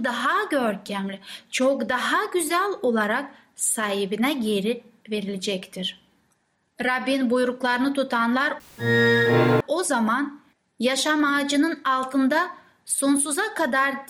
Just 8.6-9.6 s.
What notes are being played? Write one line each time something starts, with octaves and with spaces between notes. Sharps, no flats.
A#2 A#4 G#6 A#6
B2 D3 D#3 F4